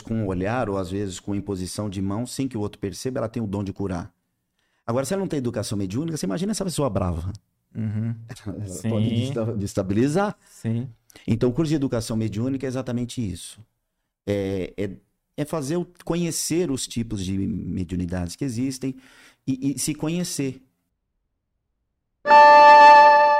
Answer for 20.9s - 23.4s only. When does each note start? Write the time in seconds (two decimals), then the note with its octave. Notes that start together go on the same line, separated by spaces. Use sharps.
22.28 D5 A5